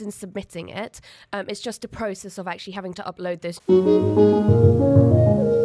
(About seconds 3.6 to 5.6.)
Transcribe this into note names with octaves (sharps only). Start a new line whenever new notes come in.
F#3 F#4
D#4 G#4
G#2
G#3 G#4
G#3
A#2 A#4
A#2
C#4 C#5
A#2
A#2 D#5
G#3
C#5
A#4